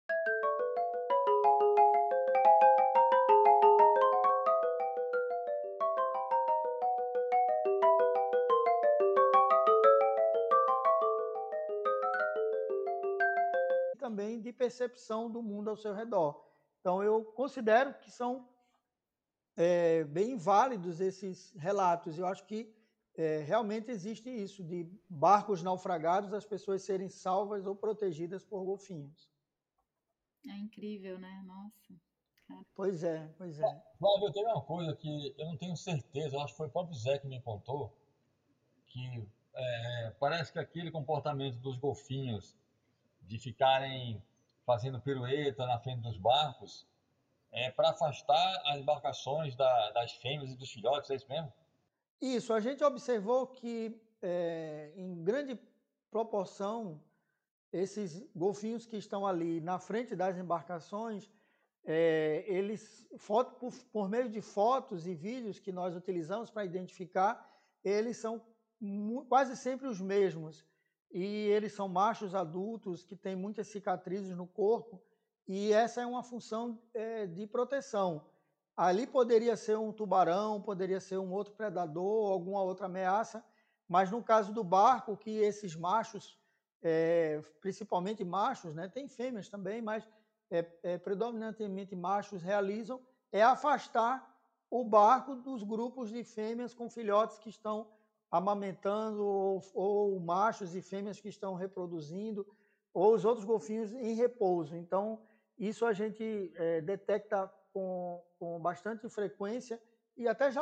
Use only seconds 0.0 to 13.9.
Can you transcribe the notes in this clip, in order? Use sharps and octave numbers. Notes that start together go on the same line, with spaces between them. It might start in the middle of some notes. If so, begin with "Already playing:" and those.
E5 G#6
A4 G6
D5 C#6
B4
F5
B4
C#5 B5
G#4 B5
F5 G#5
G#4
F5 G#5
F5
C5
C5
G5
E5 G#5
C5 G#5
G5
C5 A#5
C5 B5
G#4 A5
F5 G#5
G#4 A5
D#5 A#5
C5
C6
F#5
C#6
C5
E5 D#6
B4
G5
B4
B4 F6
F5
D5
G4
E5 C#6
C5 C6
G5 B5
C5 A#5
D#5 A#5
B4
F#5
B4
B4
F#5
D#5
G4
E5 B5
B4
G5
B4
A#4 C6
F5
D5
G4
C5 C#6
G5 C#6
E5 D#6
A4 D#6
C#5 E6
G5
E5
A#4
C5 D6
G5 C6
E5 C#6
A4 D6
B4
G5
D#5
G#4
C5 D#6
F#5 E6
F#6
D#5 F6
A4
C5
G4
F5
G4
F5 G6
F5
C5
C5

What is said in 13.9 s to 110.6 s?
também de percepção do mundo ao seu redor. Então, eu considero que são é, bem válidos esses relatos. Eu acho que é, realmente existe isso, de barcos naufragados, as pessoas serem salvas ou protegidas por golfinhos. É incrível, né? Nossa. Pois é, pois é. Flávio, tem uma coisa que eu não tenho certeza, eu acho que foi o próprio Zé que me contou, que é, parece que aquele comportamento dos golfinhos de ficarem fazendo pirueta na frente dos barcos é para afastar as embarcações da, das fêmeas e dos filhotes, é isso mesmo? Isso, a gente observou que é, em grande proporção esses golfinhos que estão ali na frente das embarcações, é, eles, foto, por, por, meio de fotos e vídeos que nós utilizamos para identificar, eles são quase sempre os mesmos. E eles são machos adultos que têm muitas cicatrizes no corpo, e essa é uma função é, de proteção. Ali poderia ser um tubarão, poderia ser um outro predador, alguma outra ameaça, mas no caso do barco, que esses machos é, principalmente machos, né? tem fêmeas também, mas é, é, predominantemente machos realizam, é afastar o barco dos grupos de fêmeas com filhotes que estão amamentando, ou, ou machos e fêmeas que estão reproduzindo, ou os outros golfinhos em repouso. Então, isso a gente é, detecta com, com bastante frequência e até já